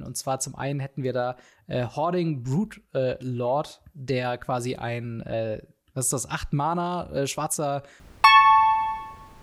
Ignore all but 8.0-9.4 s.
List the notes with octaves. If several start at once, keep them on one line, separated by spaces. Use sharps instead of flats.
A5 C#6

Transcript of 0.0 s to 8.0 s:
Und zwar zum einen hätten wir da äh, Hoarding Brute äh, Lord, der quasi ein, äh, was ist das, acht Mana äh, schwarzer